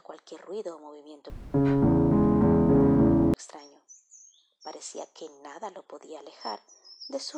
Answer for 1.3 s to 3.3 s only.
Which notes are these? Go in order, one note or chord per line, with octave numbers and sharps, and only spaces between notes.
C#3
E2
G#3
E2
C#3
E2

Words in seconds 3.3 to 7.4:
extraño. Parecía que nada lo podía alejar de su